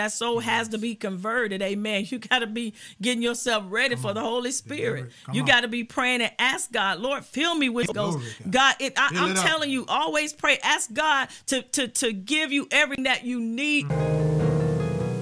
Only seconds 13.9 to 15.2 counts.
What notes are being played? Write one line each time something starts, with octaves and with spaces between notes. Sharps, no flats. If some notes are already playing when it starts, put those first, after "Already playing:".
Already playing: D2 C3 D#3 G#3 C5
G#4
A4
E2 B2 F#3 A#3 A#4
A4
G#4
B2 G#4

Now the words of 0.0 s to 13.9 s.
That soul yes. has to be converted. Amen. You got to be getting yourself ready Come for on. the Holy Spirit. You got to be praying and ask God, Lord, fill me with those. God, it, I, am telling you, always pray. Ask God to to to give you everything that you need mm.